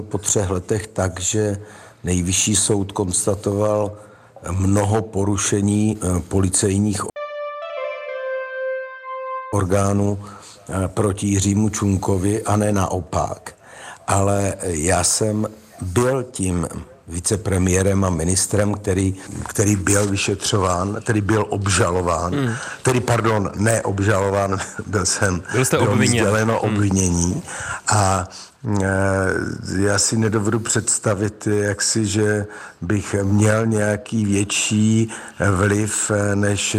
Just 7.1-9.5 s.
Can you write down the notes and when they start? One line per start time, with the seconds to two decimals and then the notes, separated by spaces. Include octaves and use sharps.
7.16 D5
7.62 E5
7.70 D5
7.77 C5
7.84 D5
8.08 C5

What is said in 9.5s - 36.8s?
orgánů eh, proti Jiřímu Čunkovi a ne naopak. Ale já jsem byl tím vicepremiérem a ministrem, který, který byl vyšetřován, který byl obžalován, hmm. který, pardon, ne obžalován, byl jsem, byl jste bylo sděleno hmm. obvinění a e, já si nedovedu představit, jak si, že bych měl nějaký větší vliv e, než